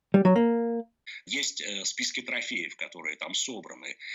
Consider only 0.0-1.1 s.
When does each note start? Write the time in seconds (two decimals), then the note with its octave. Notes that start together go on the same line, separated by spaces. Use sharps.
0.14 G3
0.25 F#3
0.36 A#3